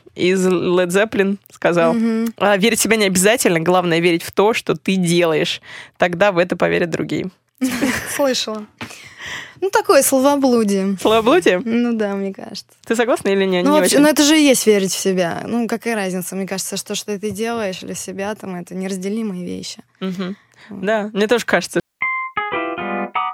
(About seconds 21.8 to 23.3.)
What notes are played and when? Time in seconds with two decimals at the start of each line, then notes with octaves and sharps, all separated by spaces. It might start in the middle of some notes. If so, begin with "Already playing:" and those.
22.02 C6
22.37 G#4
22.52 E4 F4 G4 B4
22.78 G3 G#3 B3 F4
23.15 F#5 A#5 B5 D6 D#6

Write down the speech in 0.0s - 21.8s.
из Led Zeppelin сказал. «А, верить в себя не обязательно, главное верить в то, что ты делаешь. Тогда в это поверят другие. Слышала. Ну, такое словоблудие. Словоблудие? Ну да, мне кажется. Ты согласна или не? Ну, Не вообще, очень? ну, это же и есть верить в себя. Ну, какая разница? Мне кажется, что, что ты делаешь для себя, там, это неразделимые вещи. Мгм. Да, мне тоже кажется,